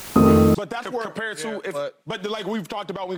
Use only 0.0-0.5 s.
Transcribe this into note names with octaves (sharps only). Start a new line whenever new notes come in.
F2 D#3 A3 D#6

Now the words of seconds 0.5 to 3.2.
But that's Com- where compared to Yeah, if but- But like we've talked about, we've